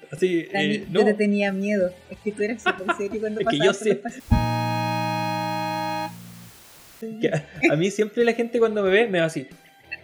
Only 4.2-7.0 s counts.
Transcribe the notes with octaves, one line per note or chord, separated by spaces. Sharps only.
A#2 F3 D#4 G#5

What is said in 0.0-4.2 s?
Así, eh, no. Yo te tenía miedo. Es que tú eras súper serio cuando es que yo sé